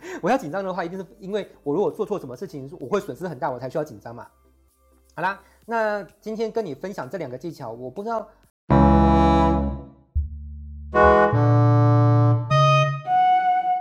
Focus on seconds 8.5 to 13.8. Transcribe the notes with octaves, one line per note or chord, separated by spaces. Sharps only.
C#2 E3
D2
E3 G#3 F#4
A#2 D3
C#3 D#5 D#6
F#5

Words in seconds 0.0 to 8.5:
我要紧张的话，一定是因为我如果做错什么事情，我会损失很大，我才需要紧张嘛。好啦，那今天跟你分享这两个技巧，我不知道